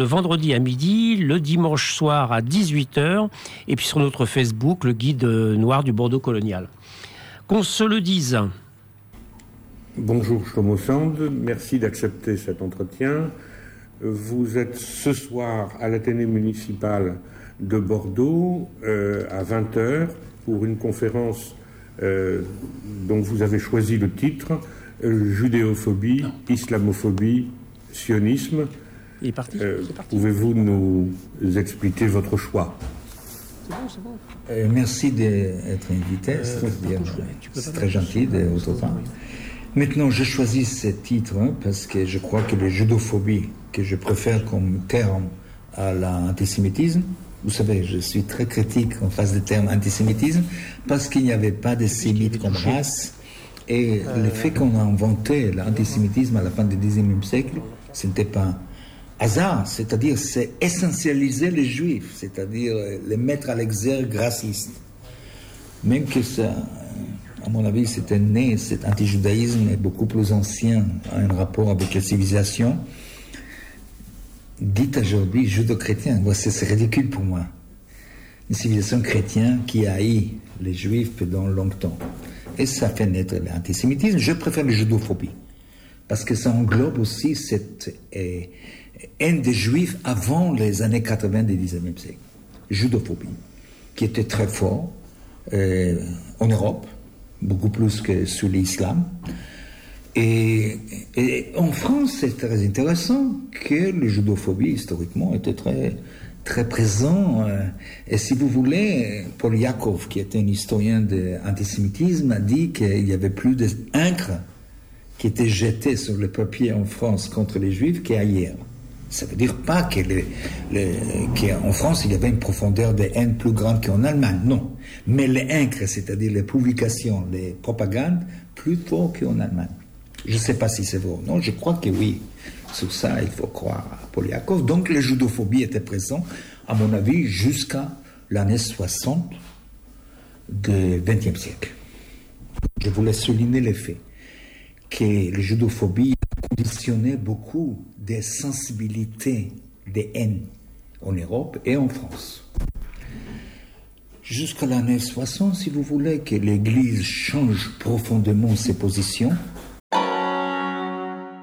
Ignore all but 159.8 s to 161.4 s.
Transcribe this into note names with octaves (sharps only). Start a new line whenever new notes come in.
F#3 C#4 A#4 B4 A5